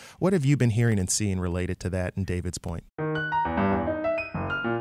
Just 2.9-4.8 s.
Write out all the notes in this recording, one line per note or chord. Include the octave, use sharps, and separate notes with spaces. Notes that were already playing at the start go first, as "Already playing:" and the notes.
D#3
F#6
A#5
E2
G2
E2
D#4
E5
D#7
F#1
F6
A#2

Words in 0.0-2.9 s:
What have you been hearing and seeing related to that and David's point?